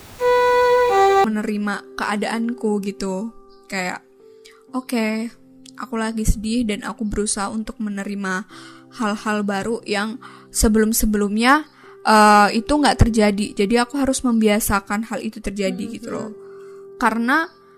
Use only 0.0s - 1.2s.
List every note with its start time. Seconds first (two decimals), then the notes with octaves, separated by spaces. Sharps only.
0.21 B4
0.91 G4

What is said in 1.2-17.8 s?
menerima keadaanku gitu. Kayak oke okay, aku lagi sedih dan aku berusaha untuk menerima hal-hal baru yang sebelum-sebelumnya uh, itu nggak terjadi. Jadi aku harus membiasakan hal itu terjadi hmm, gitu loh. Karena